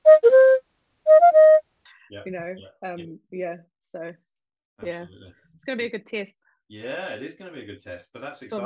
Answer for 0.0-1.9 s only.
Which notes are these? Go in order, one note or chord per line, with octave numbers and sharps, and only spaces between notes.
D#5
A#4
C5
D#5
F5
D#5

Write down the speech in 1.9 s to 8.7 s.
yeah. You know, yeah. um, yeah. So Absolutely. yeah, it's gonna be a good test. Yeah, it is going to be a good test, but that's exciting.